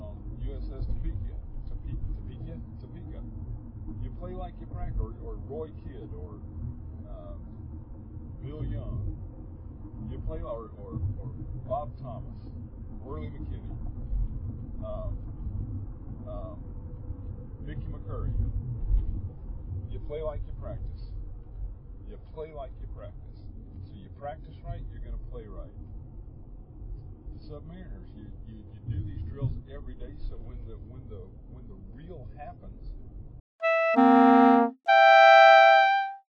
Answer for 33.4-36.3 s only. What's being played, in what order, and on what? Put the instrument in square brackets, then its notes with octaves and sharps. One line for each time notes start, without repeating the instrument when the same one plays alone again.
[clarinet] E5
[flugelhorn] A#3 [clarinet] C4
[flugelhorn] E5 [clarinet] G5